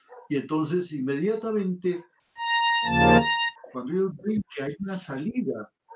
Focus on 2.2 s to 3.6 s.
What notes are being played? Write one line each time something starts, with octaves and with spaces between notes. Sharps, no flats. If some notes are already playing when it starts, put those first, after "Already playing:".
A#5
D#2 C#3 F3 A#3 A5
A#5